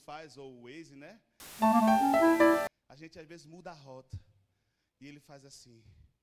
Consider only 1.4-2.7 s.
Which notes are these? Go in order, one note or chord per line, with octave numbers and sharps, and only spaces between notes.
A3 A5
A#3
A3
G5
C#4
E5
E4
E4 D5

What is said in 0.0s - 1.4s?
faz, ou o Waze, né?